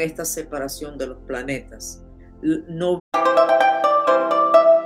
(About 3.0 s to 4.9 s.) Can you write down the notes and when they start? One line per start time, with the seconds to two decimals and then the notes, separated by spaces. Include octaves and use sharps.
3.14 C3 E3 C4 G4
3.25 C5
3.37 E5
3.49 G5
3.60 G5
3.84 D5
4.07 E3 G3 C4 E4 C5
4.31 D5
4.54 E5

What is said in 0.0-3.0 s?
esta separación de los planetas. No